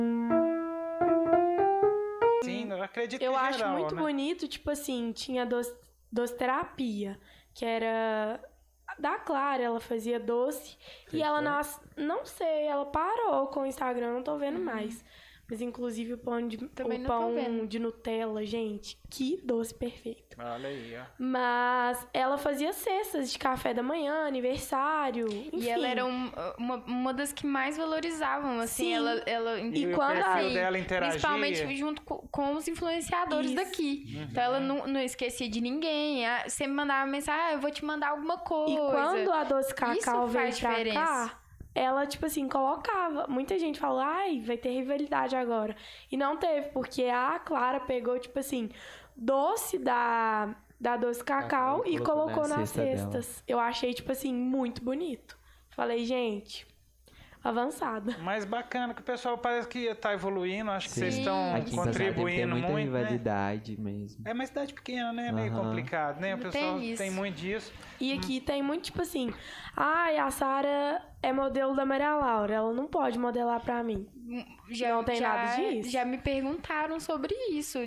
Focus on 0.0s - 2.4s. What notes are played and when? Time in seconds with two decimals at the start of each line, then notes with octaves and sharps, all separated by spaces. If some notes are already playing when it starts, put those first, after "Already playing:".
Already playing: A#3
0.30 E4
1.01 F4
1.07 E4
1.26 E4
1.33 F4
1.58 G4
1.83 G#4
2.22 A#4